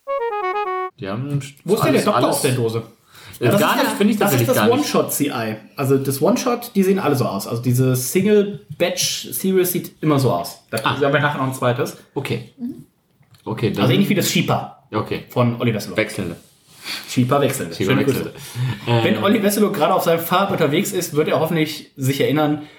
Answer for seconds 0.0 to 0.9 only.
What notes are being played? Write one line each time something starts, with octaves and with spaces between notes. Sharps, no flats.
C#5
A#4
G#4
F#4
G#4
F#4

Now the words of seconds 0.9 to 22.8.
Die haben. Wo ist denn der Doktor alles- auf der Dose? Äh, gar ist nicht, das- finde ich Das ist das gar nicht. One-Shot-CI. Also das One-Shot, die sehen alle so aus. Also diese Single-Batch-Series sieht immer so aus. Da Ah. haben wir nachher noch ein zweites. Okay. Okay, dann. Also ähnlich wie das Sheepa okay. von Olli Wesselow. Wechselnde. Sheepa wechselnde. Schieber. Grüße. Wenn Olli Wesselow gerade auf seinem Fahrrad unterwegs ist, wird er hoffentlich sich erinnern,